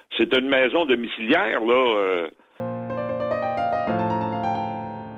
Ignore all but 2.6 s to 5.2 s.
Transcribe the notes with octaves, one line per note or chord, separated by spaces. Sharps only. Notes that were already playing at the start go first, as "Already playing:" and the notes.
Already playing: A#2 F3 C5
C5
D5
C5
D5
D#5
G5
F5
D#5
A2 F3 F5
A5
A#5
A5
F5
G5
G5